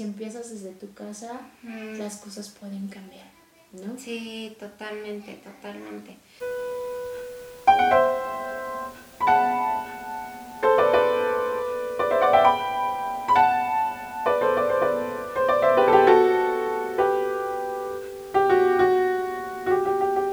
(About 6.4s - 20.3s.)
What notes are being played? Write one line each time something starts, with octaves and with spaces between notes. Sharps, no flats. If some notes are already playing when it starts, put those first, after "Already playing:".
Already playing: B4
G5
F#5
C5 E5
B5
F#5 A5
A4 C5
B4 D5
B4 D5
B4 D5
C5 E5
D5 F#5
E5 G5
G5 B5
B5
F#5 A5
B4 D5
A4 C5
D5
C5
B4 D5
C5
D5
C5 E5
G4 B4
A4
G4
F#4 A4
G4 B4
G4
F#4
F#4
F#4
G4
G4
G4
G4